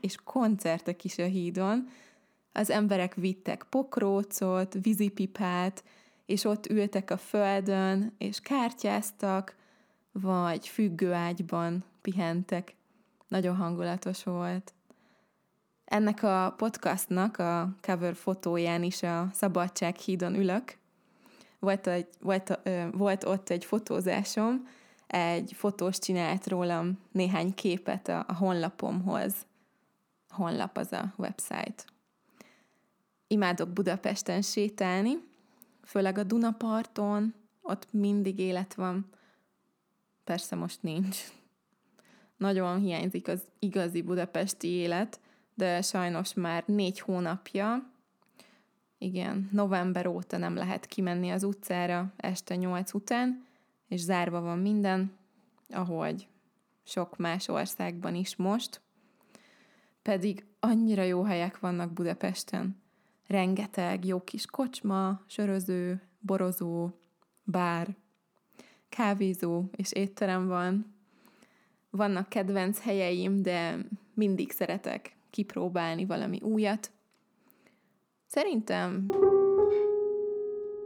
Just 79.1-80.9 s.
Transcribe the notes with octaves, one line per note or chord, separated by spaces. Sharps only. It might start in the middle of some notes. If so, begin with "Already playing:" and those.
Already playing: F#4 G4
G4
G#4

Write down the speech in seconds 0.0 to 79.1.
és koncertek is a hídon. Az emberek vittek pokrócot, vízipipát, és ott ültek a földön, és kártyáztak, vagy függőágyban pihentek. Nagyon hangulatos volt. Ennek a podcastnak a cover fotóján is a Szabadság hídon ülök. Volt, egy, volt, volt ott egy fotózásom, egy fotós csinált rólam néhány képet a, a honlapomhoz. Honlap az a website. Imádok Budapesten sétálni, főleg a Dunaparton, ott mindig élet van. Persze most nincs. Nagyon hiányzik az igazi budapesti élet, de sajnos már négy hónapja, igen, november óta nem lehet kimenni az utcára este nyolc után, és zárva van minden, ahogy sok más országban is most. Pedig annyira jó helyek vannak Budapesten. Rengeteg jó kis kocsma, söröző, borozó, bár, kávézó és étterem van. Vannak kedvenc helyeim, de mindig szeretek kipróbálni valami újat. Szerintem